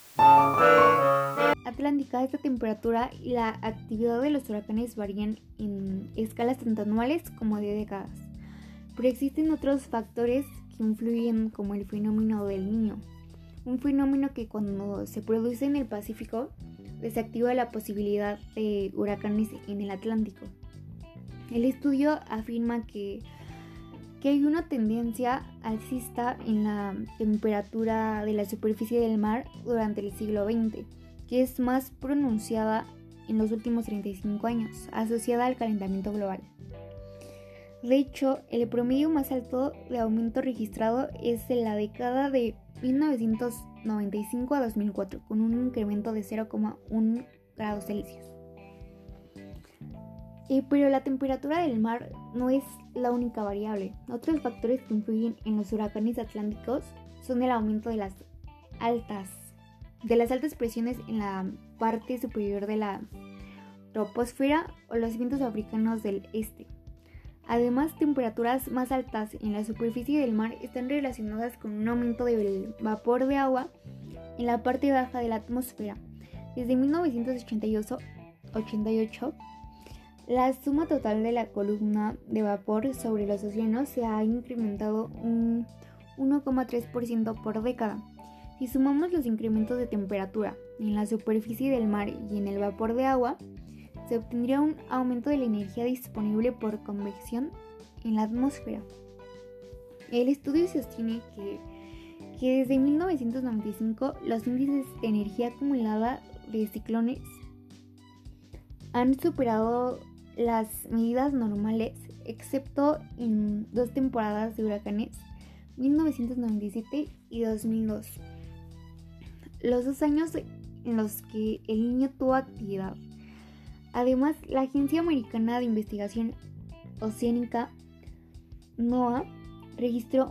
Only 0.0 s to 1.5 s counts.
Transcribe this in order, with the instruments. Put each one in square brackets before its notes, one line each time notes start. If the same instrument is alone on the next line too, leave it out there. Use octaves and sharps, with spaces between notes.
[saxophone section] C#3 [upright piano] A5
[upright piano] D6
D6
[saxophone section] E3 A#3 D4 [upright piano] E6
[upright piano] C#6
[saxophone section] C#3
E3 A#3 D4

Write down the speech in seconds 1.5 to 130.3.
atlántica esta temperatura y la actividad de los huracanes varían en escalas tanto anuales como de décadas. Pero existen otros factores que influyen como el fenómeno del niño, un fenómeno que cuando se produce en el Pacífico desactiva la posibilidad de huracanes en el Atlántico. El estudio afirma que, hay una tendencia alcista en la temperatura de la superficie del mar durante el siglo XX, que es más pronunciada en los últimos 35 años, asociada al calentamiento global. De hecho, el promedio más alto de aumento registrado es en la década de 1995 a 2004, con un incremento de 0,1 grados Celsius. Eh, pero la temperatura del mar no es la única variable. Otros factores que influyen en los huracanes atlánticos son el aumento de las altas, de las altas presiones en la parte superior de la troposfera o los vientos africanos del este. Además, temperaturas más altas en la superficie del mar están relacionadas con un aumento del vapor de agua en la parte baja de la atmósfera. Desde 1988, la suma total de la columna de vapor sobre los océanos se ha incrementado un 1,3% por década. Si sumamos los incrementos de temperatura en la superficie del mar y en el vapor de agua, se obtendría un aumento de la energía disponible por convección en la atmósfera. El estudio sostiene que, que desde 1995 los índices de energía acumulada de ciclones han superado las medidas normales, excepto en dos temporadas de huracanes, 1997 y 2002. Los dos años en los que el niño tuvo actividad. Además, la Agencia Americana de Investigación Oceánica, NOAA, registró